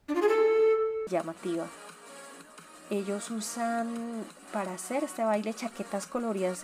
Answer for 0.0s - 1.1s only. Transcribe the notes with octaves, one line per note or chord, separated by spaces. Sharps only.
D4
F4
G#4
A4